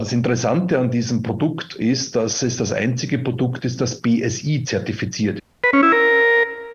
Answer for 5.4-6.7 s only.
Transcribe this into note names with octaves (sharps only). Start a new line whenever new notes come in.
B4
C#4
E4
A#4